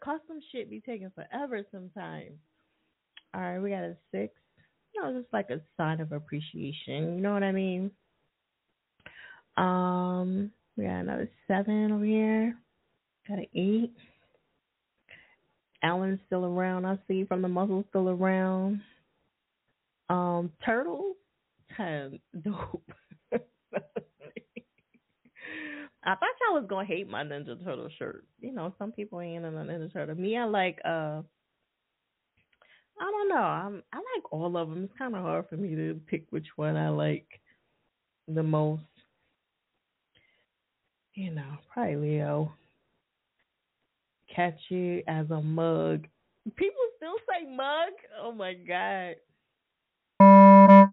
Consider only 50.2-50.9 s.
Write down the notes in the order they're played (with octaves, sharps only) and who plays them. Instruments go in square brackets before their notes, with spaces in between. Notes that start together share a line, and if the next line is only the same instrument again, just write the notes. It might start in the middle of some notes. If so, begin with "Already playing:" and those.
Already playing: [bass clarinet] G3
G3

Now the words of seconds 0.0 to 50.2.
Custom shit be taking forever sometimes. All right, we got a six. You know, just like a sign of appreciation. You know what I mean? Um, we got another seven over here. Got an eight. Alan's still around. I see from the muscles still around. Um, turtles, ten. Dope. I thought y'all was gonna hate my Ninja Turtle shirt. You know, some people ain't in a Ninja Turtle. Me, I like. uh I don't know. I'm. I like all of them. It's kind of hard for me to pick which one I like the most you know, probably Leo. Catch you as a mug. People still say mug. Oh my god.